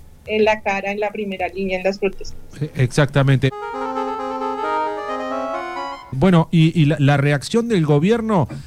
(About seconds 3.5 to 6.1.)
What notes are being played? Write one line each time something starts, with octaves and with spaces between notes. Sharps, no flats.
G#4
A#4
C4 G#4
A#4
A4
G#4 A4
A4
C4 G#4
A4
G#4 A4
A4
D#4 A#4
G#4
D5
C4 D#5
D#5
C#4 E5
F4 F#5
C#4 B5
C6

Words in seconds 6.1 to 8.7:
Bueno, y, la, reacción del gobierno